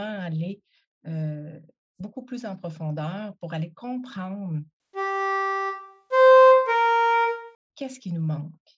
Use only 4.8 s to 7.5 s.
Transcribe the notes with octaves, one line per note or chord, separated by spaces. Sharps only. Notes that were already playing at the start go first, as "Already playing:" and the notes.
G4
C5
A#4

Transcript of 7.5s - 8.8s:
qu'est-ce qui nous manque.